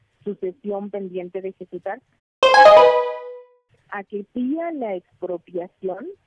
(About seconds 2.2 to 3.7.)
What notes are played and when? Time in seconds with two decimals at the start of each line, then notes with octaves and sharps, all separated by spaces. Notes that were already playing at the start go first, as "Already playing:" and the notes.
2.43 C5
2.54 G#5
2.65 D#5
2.77 B4